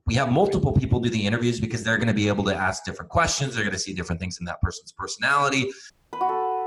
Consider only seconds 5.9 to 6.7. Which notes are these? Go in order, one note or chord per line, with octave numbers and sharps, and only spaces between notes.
B4
F#4
A4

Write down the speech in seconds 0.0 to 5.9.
We have multiple people do the interviews because they're going to be able to ask different questions. They're going to see different things in that person's personality.